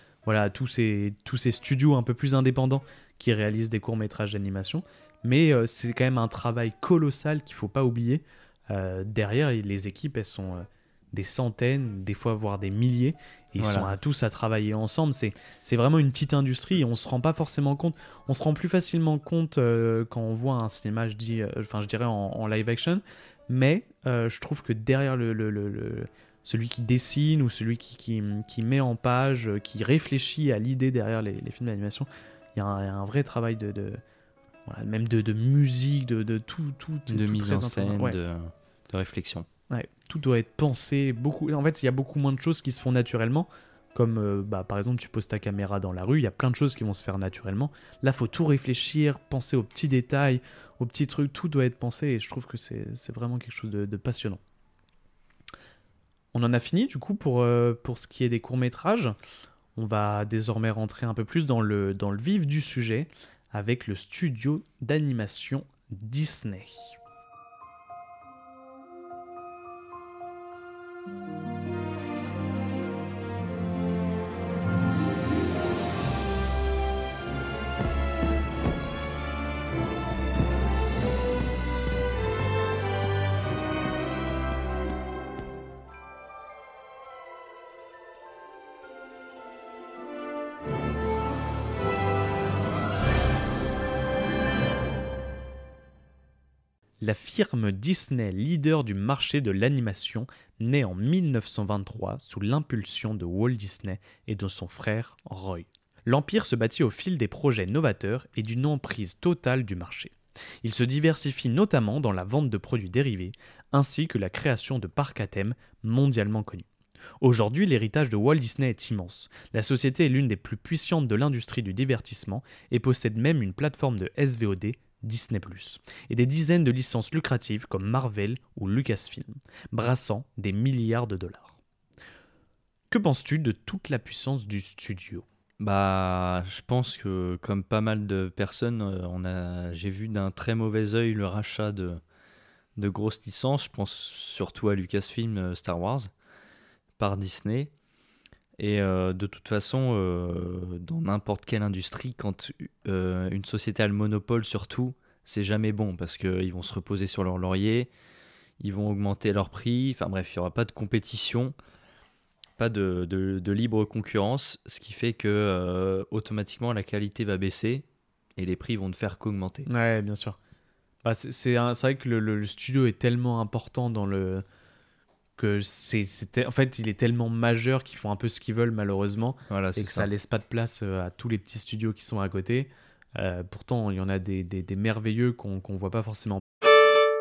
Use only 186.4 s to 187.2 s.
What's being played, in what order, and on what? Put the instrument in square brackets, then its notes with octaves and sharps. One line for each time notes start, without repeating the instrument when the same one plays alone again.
[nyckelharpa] A4 D5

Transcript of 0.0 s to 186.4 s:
voilà, à tous ces, studios un peu plus indépendants qui réalisent des courts-métrages d'animation. Mais euh, c'est quand même un travail colossal qu'il faut pas oublier. Euh, derrière, les équipes, elles sont euh, des centaines, des fois voire des milliers. Et ils Voilà. sont à tous à travailler ensemble. C'est, c'est vraiment une petite industrie et on se rend pas forcément compte. On se rend plus facilement compte euh, quand on voit un cinéma, je, dis, euh, je dirais en, en live action. Mais euh, je trouve que derrière le, le- le- le- celui qui dessine ou celui qui, qui, qui met en page, qui réfléchit à l'idée derrière les, les films d'animation, il y, a un il y a un vrai travail de, de- voilà, même de, de musique, de, de tout, tout, De tout mise en scène, Ouais. de réflexion. Tout doit être pensé. Beaucoup... En fait, il y a beaucoup moins de choses qui se font naturellement. Comme euh, bah, par exemple, tu poses ta caméra dans la rue, il y a plein de choses qui vont se faire naturellement. Là, faut tout réfléchir, penser aux petits détails, aux petits trucs, tout doit être pensé et je trouve que c'est vraiment quelque chose de, de passionnant. On en a fini du coup pour, euh, pour ce qui est des courts-métrages. On va désormais rentrer un peu plus dans le, dans le vif du sujet avec le studio d'animation Disney. La firme Disney, leader du marché de l'animation, naît en 1923 sous l'impulsion de Walt Disney et de son frère Roy. L'empire se bâtit au fil des projets novateurs et d'une emprise totale du marché. Il se diversifie notamment dans la vente de produits dérivés, ainsi que la création de parcs à thème mondialement connus. Aujourd'hui, l'héritage de Walt Disney est immense. La société est l'une des plus puissantes de l'industrie du divertissement et possède même une plateforme de SVOD, Disney⁇ et des dizaines de licences lucratives comme Marvel ou Lucasfilm, brassant des milliards de dollars. Que penses-tu de toute la puissance du studio? Bah, je pense que comme pas mal de personnes, euh, on a, j'ai vu d'un très mauvais œil le rachat de, de grosses licences. Je pense surtout à Lucasfilm, euh, Star Wars, par Disney. Et euh, de toute façon, euh, dans n'importe quelle industrie, quand euh, une société a le monopole sur tout, c'est jamais bon parce qu'ils vont se reposer sur leur laurier, ils vont augmenter leur prix. Enfin bref, il n'y aura pas de compétition, pas de, libre concurrence, ce qui fait que automatiquement la qualité va baisser et les prix vont ne faire qu'augmenter. Ouais, bien sûr. Bah, c'est vrai que le studio est tellement important dans le que c'était en fait il est tellement majeur qu'ils font un peu ce qu'ils veulent malheureusement Voilà, et c'est que ça. ça. laisse pas de place euh, à tous les petits studios qui sont à côté. Euh, pourtant, il y en a des, des- des merveilleux qu'on qu'on voit pas forcément